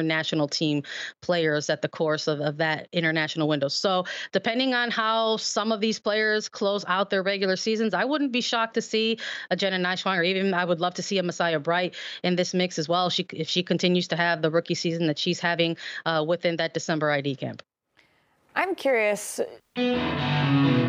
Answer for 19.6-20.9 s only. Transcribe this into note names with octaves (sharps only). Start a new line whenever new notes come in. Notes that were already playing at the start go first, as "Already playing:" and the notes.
B3
E2 D3
D3 B3
C#3
B2 E3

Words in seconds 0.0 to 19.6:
national team players at the course of, of that international window. So, depending on how some of these players close out their regular seasons, I wouldn't be shocked to see a Jenna Nighswonger, or even I would love to see a Messiah Bright in this mix as well. She, if she continues to have the rookie season that she's having uh, within that December ID camp. I'm curious